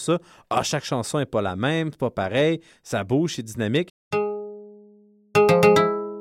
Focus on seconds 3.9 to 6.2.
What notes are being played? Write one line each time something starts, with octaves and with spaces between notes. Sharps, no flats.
G#3
G#3
F3
G#3
E4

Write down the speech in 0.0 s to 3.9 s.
ça. Ah, chaque chanson n'est pas la même, c'est pas pareil, ça bouge, c'est dynamique.